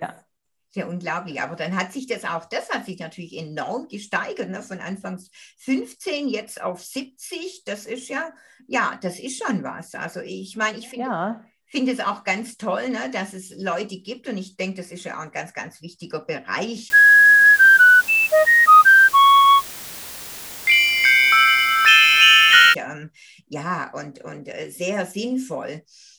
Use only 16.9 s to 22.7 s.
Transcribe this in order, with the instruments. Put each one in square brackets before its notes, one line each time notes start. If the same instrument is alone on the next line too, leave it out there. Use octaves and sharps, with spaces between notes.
[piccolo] G#6
G6
F#6
E7
D#5
A#6
D#6
G6
C#6
[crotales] C7 D7 F#7
G6 C#7
E6
E6 A6 D#7 E7 G7
D#7 F7 F#7
F6 F#6 A#6 F#7 G7